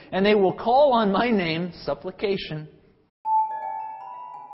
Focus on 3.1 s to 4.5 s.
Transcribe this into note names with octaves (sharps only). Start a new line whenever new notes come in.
A5
G#5
D#5
G5
A#5
B5
F5
G#5